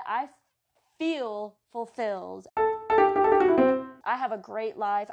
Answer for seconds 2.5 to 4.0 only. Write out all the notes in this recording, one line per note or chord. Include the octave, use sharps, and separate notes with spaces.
A4
A4
G4
G4
A4
G4
F#4
E4
C4